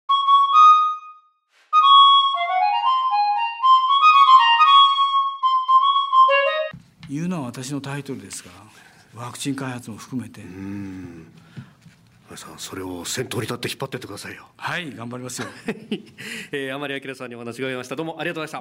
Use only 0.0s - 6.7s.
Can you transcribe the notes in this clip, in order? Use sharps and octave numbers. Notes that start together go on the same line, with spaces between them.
C#6
C#6
D#6
D#6
C#6
F5
F#5
G#5
A#5
C6
G#5
A#5
C6
C#6
D#6
C#6
C6
A#5
D#6
C#6
C6
C6
C#6
C#6
C6
C#5
D#5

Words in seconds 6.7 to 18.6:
いうのは私のタイトルですからワクチン開発も含めて。うん。さんそれを先頭に立って引っ張ってってくださいよ。はい頑張りますよ、えー、甘利明さんにお話伺いました。どうもありがとうございました。